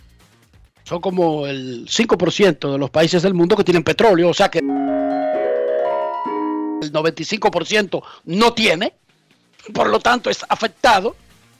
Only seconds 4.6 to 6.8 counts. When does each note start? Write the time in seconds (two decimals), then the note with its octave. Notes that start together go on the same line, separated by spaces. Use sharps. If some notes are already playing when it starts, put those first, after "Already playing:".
Already playing: C#4 G#4
4.69 F#5
4.76 F5
4.88 D#5
4.99 F5
5.10 F#5
5.22 D#5
5.33 B3 F4 G#4 C#5
5.44 B4
5.56 C#5
5.68 D#5
5.79 F5
5.85 B5
5.90 A#5
6.02 A#5
6.14 B5
6.25 B3 D#4 G#4 A#5